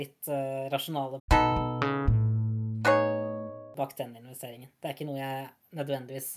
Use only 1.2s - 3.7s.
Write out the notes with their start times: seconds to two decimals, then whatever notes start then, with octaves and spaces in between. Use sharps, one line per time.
1.31 B2 B3 D#4 A4
1.56 B2
1.82 C#3
2.08 A2
2.85 B3 D#4 G#4 C#5